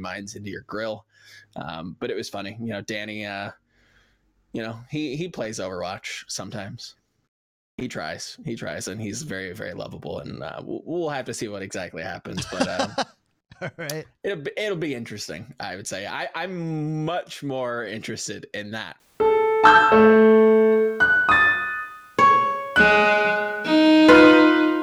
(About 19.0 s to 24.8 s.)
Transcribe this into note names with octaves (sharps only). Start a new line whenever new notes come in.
A4
A5 E6 G6
A3
F#6
D#6 A6
C#5
G#3 F#6
D#4
F4 B4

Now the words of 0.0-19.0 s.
mines into your grill. Um, but it was funny you know danny uh you know he he plays overwatch sometimes. He tries he tries and he's very very lovable and uh, we'll, we'll have to see what exactly happens but um, All right. it'll, be, it'll be interesting i would say I, i'm much more interested in that